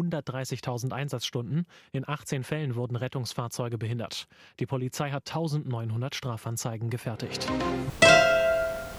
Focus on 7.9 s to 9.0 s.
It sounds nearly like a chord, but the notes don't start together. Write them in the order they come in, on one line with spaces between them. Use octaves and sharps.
E5 C5 F5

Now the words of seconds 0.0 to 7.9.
130.000 Einsatzstunden. In 18 Fällen wurden Rettungsfahrzeuge behindert. Die Polizei hat 1900 Strafanzeigen gefertigt.